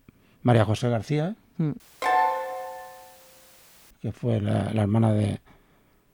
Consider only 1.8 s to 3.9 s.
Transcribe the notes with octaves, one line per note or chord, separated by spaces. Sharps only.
C5 F#5 A5